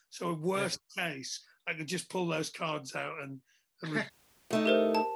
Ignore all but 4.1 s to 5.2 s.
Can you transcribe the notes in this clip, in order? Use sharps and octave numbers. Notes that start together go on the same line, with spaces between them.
A2 A3 D#4
G4 A#4 C5
A5